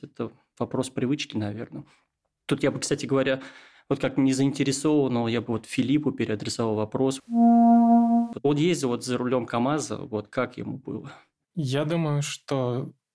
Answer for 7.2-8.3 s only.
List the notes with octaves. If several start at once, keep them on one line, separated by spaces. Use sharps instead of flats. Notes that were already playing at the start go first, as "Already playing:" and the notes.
A#3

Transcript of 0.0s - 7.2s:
Это вопрос привычки, наверное. Тут я бы, кстати говоря, вот как не заинтересованного, я бы вот Филиппу переадресовал вопрос.